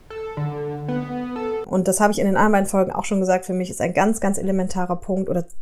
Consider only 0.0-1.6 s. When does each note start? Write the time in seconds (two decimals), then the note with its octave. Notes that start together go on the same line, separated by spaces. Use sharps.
0.10 A4
0.37 D3
0.88 B3
1.36 A4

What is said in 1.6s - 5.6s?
Und das habe ich in den anderen beiden Folgen auch schon gesagt. Für mich ist ein ganz, ganz elementarer Punkt oder